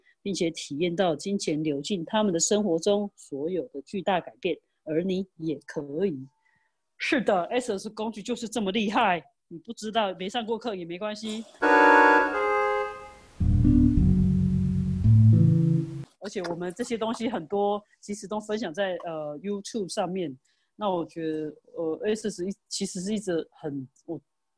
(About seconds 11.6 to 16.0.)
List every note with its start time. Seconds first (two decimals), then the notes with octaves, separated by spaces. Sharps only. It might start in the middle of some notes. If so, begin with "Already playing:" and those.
11.62 D4 D#4 F#4 A#4 B4 C#5
12.33 G#4 C5
13.40 E1 A#1 G2
13.64 D1 B3 D4
13.97 G1 C#2 F#2 F#3
15.04 A2
15.33 C#3 E3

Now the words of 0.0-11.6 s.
并且体验到金钱流进他们的生活中所有的巨大改变。而你也可以。是的，ASUS 工具就是这么厉害。你不知道，没上过课也没关系。